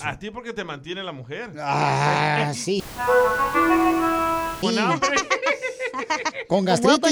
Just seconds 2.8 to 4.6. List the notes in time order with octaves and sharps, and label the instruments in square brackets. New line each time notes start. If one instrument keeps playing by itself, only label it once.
[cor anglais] B3
[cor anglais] A3 [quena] B4
[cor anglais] A3
C#4
[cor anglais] D4 [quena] E4
[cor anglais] F#4
F#4
E4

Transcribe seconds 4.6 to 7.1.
Con hambre. Con gastritis.